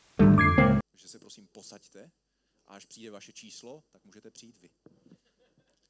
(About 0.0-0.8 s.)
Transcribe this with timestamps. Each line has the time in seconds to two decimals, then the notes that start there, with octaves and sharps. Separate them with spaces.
0.19 G#1 D2 D3 G3 A3
0.38 F2 D6 G#6 C7
0.58 C#2 A2 A#3 C4 C#4